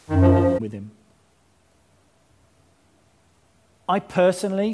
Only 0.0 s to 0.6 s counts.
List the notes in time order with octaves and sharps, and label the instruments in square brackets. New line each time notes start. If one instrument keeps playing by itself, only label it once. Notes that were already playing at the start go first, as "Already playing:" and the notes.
[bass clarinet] F#2 [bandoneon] D#3
[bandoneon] F3
F3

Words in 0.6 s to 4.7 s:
with Him. I personally